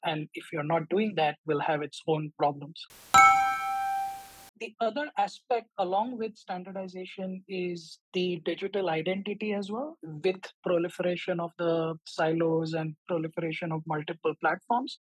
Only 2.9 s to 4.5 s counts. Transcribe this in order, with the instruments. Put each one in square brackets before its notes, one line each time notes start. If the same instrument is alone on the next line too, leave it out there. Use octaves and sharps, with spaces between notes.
[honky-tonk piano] G5 [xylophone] E6 C#7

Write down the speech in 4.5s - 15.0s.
The other aspect, along with standardization, is the digital identity as well, with proliferation of the silos and proliferation of multiple platforms.